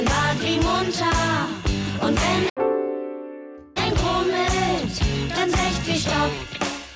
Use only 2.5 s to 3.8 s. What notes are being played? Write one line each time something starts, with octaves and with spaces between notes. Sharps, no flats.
C4 D4 F#4 G4 A4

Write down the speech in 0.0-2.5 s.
wart wie munter. Und wenn